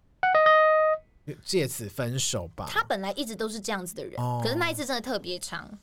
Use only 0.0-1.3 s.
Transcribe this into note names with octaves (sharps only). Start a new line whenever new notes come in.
F#5
D#5
D#5